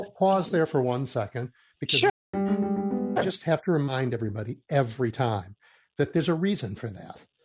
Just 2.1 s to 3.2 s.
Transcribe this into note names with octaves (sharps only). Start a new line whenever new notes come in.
G3
G#3
G3
G3
B3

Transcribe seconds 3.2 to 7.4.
we just have to remind everybody every time that there's a reason for that.